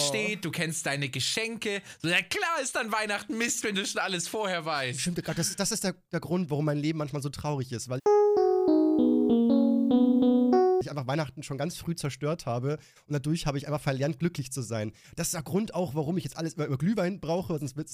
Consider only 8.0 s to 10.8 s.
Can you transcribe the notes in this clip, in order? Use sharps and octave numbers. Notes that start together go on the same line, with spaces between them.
G#4
F#4
D#4
B3
A#3
C#4
B3
B3
F#4